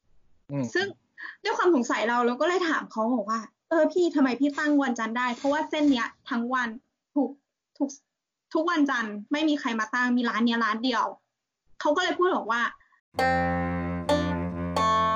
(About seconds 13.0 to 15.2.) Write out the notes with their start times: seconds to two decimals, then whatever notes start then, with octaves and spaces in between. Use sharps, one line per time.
13.18 F2 C4
14.09 F2 D4
14.55 F2
14.76 A3